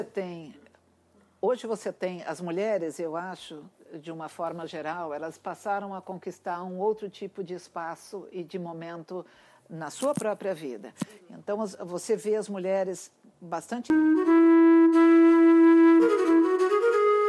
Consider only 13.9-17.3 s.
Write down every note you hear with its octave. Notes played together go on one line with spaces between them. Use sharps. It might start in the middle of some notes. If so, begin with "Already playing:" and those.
Already playing: D#4
F#4
E4
E4
A#4
G#4
F#4
E4
F#4
F#4
G#4
A#4
G#4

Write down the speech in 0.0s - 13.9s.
tem. Hoje você tem. As mulheres, eu acho, de uma forma geral, elas passaram a conquistar um outro tipo de espaço e de momento na sua própria vida. Então, você vê as mulheres bastante